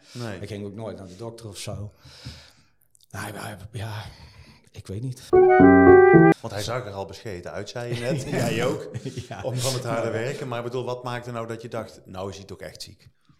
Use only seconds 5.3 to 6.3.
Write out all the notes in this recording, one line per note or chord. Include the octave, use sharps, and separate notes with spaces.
F#4 F#5
G5
D#5 F#5
F#2 G4
F#4
E3